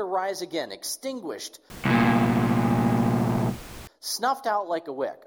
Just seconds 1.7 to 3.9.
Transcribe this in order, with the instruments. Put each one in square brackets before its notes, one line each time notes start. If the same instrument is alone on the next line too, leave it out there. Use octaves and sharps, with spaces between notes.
[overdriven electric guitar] C2 A#2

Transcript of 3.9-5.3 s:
snuffed out like a wick.